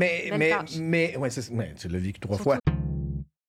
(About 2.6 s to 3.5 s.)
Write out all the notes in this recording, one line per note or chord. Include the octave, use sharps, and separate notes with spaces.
C#2 D#3 F3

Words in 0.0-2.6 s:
Mais, mais, tâche. mais, ouais, mais tu l'as vécu trois Surtout fois.